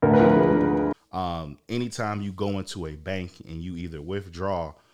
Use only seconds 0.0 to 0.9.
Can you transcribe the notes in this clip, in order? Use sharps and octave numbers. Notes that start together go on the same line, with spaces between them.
D2 A#4
B4
F3 A#4
G#3
D3